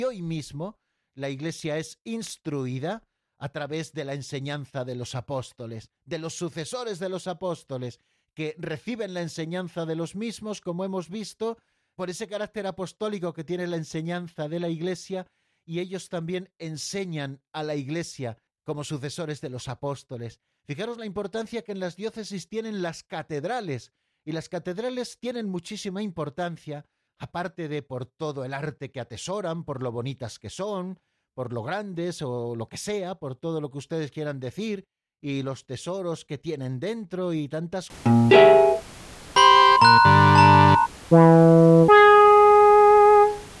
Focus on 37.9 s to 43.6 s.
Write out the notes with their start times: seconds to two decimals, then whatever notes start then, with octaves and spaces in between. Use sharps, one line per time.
38.06 A#2
38.31 G4 G#4 A#4 E5
39.36 G4 C5 B5 C6
39.81 A#2 A#5 F#6
40.05 G2 D3
40.35 A5 A#5
41.11 E3
41.88 G#4